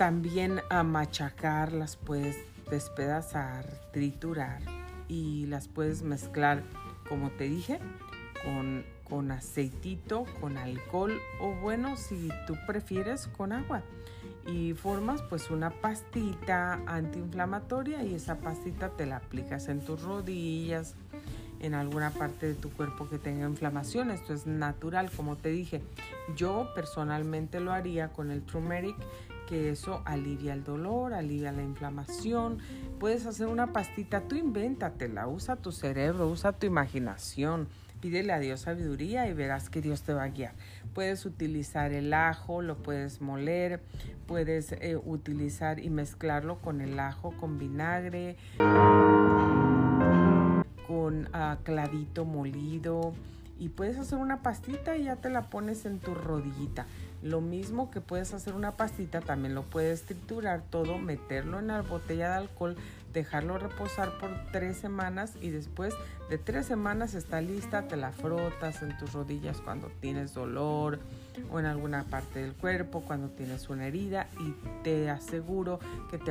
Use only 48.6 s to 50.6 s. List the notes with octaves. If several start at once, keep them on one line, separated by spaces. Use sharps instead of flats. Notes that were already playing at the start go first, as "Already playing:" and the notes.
Already playing: G#2 A#4
G#2
G#2
E2
C3
C3
F2 C5
G3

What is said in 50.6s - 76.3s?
con uh, molido, y puedes hacer una pastita y ya te la pones en tu rodillita. Lo mismo que puedes hacer una pastita, también lo puedes triturar todo, meterlo en la botella de alcohol, dejarlo reposar por tres semanas y después de tres semanas está lista, te la frotas en tus rodillas cuando tienes dolor o en alguna parte del cuerpo, cuando tienes una herida y te aseguro que te